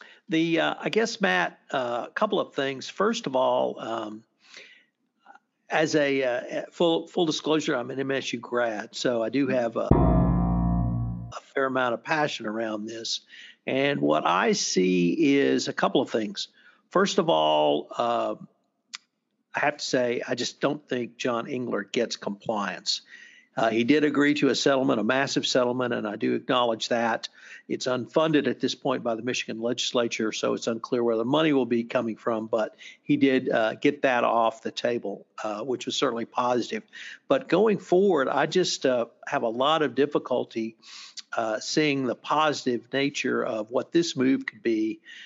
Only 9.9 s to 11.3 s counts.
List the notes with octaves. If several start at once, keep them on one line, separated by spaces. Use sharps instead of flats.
A#1 C3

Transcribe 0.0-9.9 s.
the uh, I guess Matt, uh, a couple of things. First of all, um, as a uh, full full disclosure, I'm an MSU grad, so I do have a